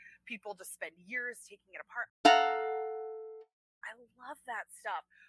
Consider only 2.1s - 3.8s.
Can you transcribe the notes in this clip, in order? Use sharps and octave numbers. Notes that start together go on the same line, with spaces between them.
A4 F5 F#5 A#5